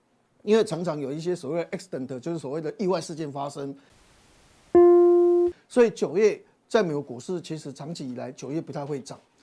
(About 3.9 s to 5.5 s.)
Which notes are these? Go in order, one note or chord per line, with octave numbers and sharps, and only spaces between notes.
F4